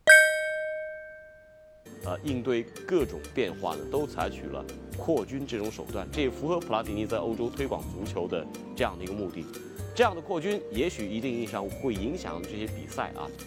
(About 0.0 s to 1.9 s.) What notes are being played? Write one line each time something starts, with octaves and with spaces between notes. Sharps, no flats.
D#5 G6 C#7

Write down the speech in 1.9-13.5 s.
呃，应对各种变化呢，都采取了扩军这种手段，这也符合普拉蒂尼在欧洲推广足球的这样的一个目的。这样的扩军也许一定意义上会影响这些比赛啊